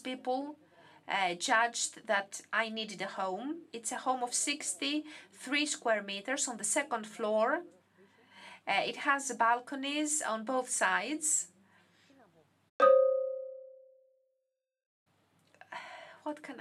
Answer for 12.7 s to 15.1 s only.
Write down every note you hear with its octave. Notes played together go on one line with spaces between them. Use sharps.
C5 C#5 D#6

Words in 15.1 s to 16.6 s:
What can